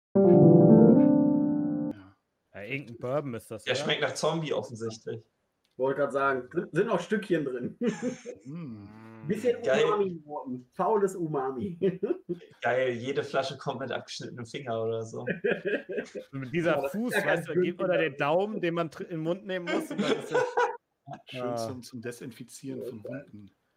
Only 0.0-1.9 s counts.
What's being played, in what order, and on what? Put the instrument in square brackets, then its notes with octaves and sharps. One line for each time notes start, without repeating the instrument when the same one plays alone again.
[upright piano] G3
F3
D3
E3
F3
G3
A3
A#3
C4
D4